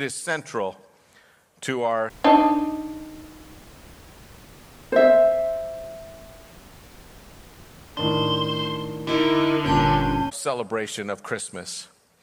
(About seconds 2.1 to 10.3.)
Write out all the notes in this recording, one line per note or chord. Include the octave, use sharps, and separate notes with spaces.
D4 D#4
C5 E5
A2 D#3 D4 C5
D3 D#4 E4 A#4
G1 A#2 C#4 D4 G6 D#7